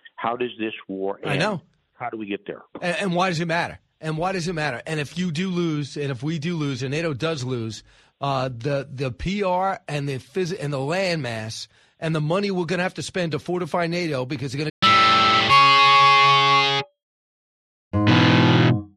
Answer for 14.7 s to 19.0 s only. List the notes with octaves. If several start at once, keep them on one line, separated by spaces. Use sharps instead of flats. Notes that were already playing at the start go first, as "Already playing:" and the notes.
A2 G3 E6
G#4 C#5 C#6
G#2
B2 D#3 E3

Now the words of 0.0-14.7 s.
How does this war end? I know. How do we get there? And, and why does it matter? And why does it matter? And if you do lose, and if we do lose, and NATO does lose, uh, the the PR and the phys- and the landmass and the money we're going to have to spend to fortify NATO because they're going